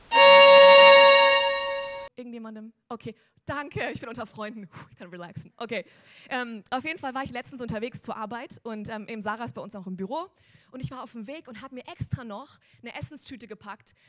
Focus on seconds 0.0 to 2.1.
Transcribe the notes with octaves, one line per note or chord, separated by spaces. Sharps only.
C#5 A#5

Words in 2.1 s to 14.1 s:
Irgendjemandem? Okay, danke, ich bin unter Freunden. Ich kann relaxen. Okay. Ähm, auf jeden Fall war ich letztens unterwegs zur Arbeit und ähm, eben Sarah ist bei uns auch im Büro und ich war auf dem Weg und habe mir extra noch eine Essenstüte gepackt